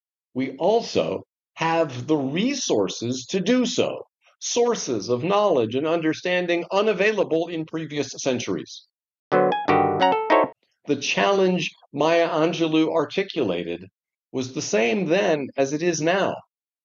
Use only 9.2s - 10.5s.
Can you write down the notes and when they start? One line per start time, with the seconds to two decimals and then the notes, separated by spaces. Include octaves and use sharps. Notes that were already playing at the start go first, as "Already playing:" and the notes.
9.32 D3 F#3 B3 C5
9.52 G#5
9.68 G2 D3 D#3 F#4 G4 D#5
10.00 F#3 C#4 F#5 A#5
10.12 A4
10.30 D#4 E4 F#4 A4 C5 C#5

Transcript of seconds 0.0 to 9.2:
we also have the resources to do so, sources of knowledge and understanding unavailable in previous centuries.